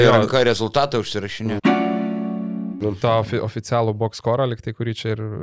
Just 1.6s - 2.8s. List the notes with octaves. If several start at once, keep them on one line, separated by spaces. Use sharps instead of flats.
F#3 A3 C#4 F4 D5 F#5